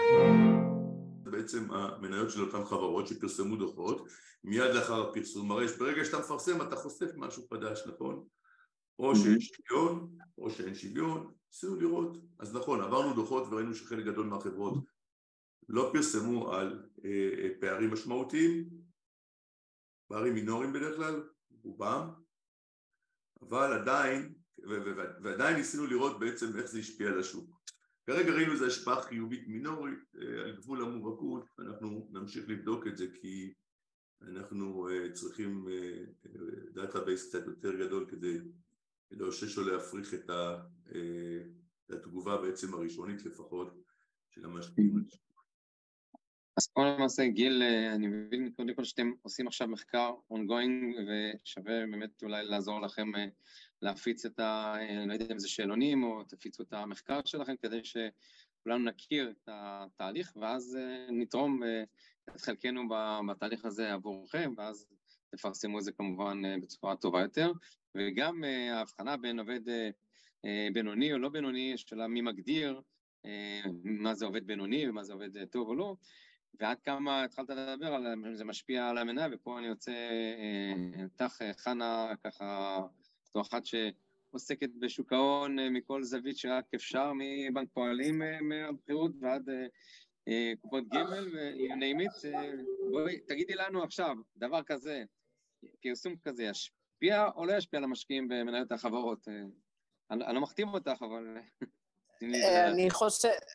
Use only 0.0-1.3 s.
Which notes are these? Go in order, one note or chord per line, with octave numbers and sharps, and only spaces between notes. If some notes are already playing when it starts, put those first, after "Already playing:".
Already playing: A#4
C3 F3 A3